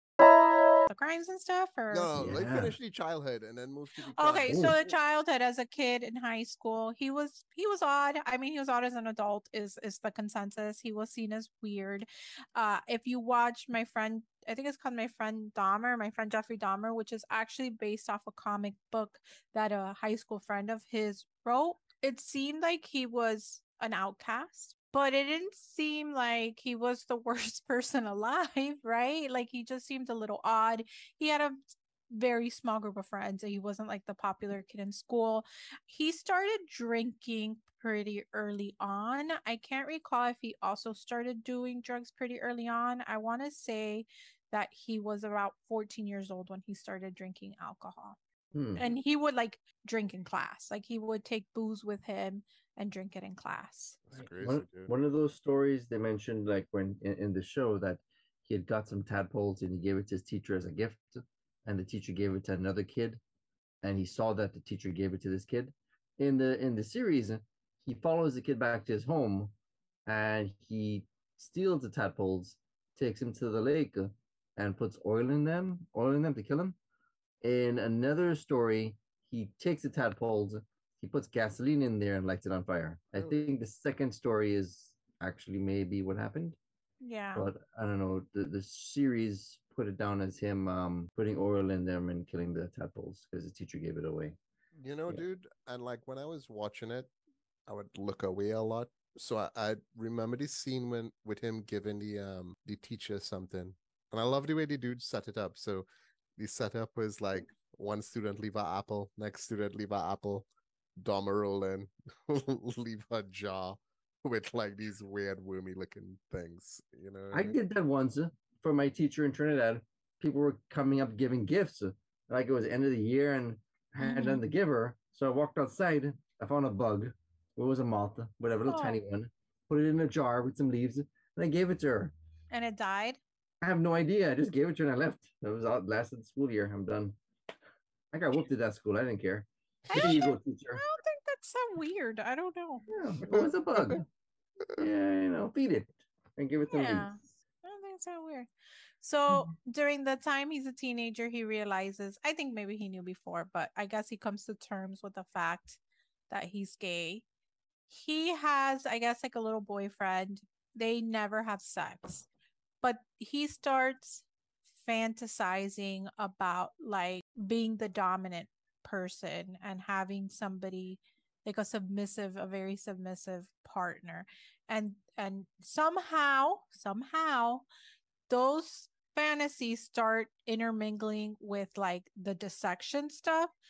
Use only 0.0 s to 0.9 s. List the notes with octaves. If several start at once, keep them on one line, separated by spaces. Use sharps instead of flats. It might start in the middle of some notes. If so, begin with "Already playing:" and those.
E4 C#5 D#5 E5 A#5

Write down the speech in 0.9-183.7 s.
the crimes and stuff or? No, like Yeah. finish the childhood and then move to the okay present. so the childhood as a kid in high school he was he was odd. I mean he was odd as an adult is is the consensus. He was seen as weird. Uh if you watch my friend i think it's called my friend dahmer my friend jeffrey dahmer which is actually based off a comic book that a high school friend of his wrote. It seemed like he was an outcast but it didn't seem like he was the worst person alive right? Like he just seemed a little odd. He had a very small group of friends and he wasn't like the popular kid in school. He started drinking pretty early on. I can't recall if he also started doing drugs pretty early on. I want to say that he was about 14 years old when he started drinking alcohol. Hmm. and he would like drink in class. Like he would take booze with him and drink it in class crazy, One, one of those stories they mentioned, like when in, in the show, that he had got some tadpoles and he gave it to his teacher as a gift, and the teacher gave it to another kid, and he saw that the teacher gave it to this kid. In the in the series, he follows the kid back to his home, and he steals the tadpoles, takes him to the lake, and puts oil in them, oil in them to kill him. In another story, he takes the tadpoles, he puts gasoline in there and lights it on fire. I Oh. think the second story is actually maybe what happened, yeah but I don't know. The the series put it down as him um putting oil in them and killing the tadpoles because the teacher gave it away. You know, Yeah. dude, and like when I was watching it, I would look away a lot. So I, I remember the scene when with him giving the um the teacher something. And I love the way the dude set it up. So the setup was like one student leave a apple, next student leave a apple, Dahmer and in, leave a jar with like these weird wormy looking things. You know I did that once uh, for my teacher in Trinidad. People were coming up giving gifts, uh, like it was end of the year, and I had done the giver. So I walked outside. I found a bug. It was a moth, whatever, little Oh. tiny one. Put it in a jar with some leaves, and I gave it to her. and it died I have no idea. I just gave it to her and I left. It was all lasted the school year. I'm done. I got whooped at that school. I didn't care. I you go, I don't think that's so weird. I don't know. Yeah, it was a bug. Yeah, you know, feed it and give it some Yeah. leaves. I don't think it's so weird. So during the time he's a teenager, he realizes, I think maybe he knew before, but I guess he comes to terms with the fact that he's gay. He has, I guess, like a little boyfriend. They never have sex, but he starts fantasizing about like being the dominant person and having somebody like a submissive a very submissive partner. And and somehow somehow those fantasies start intermingling with like the dissection stuff.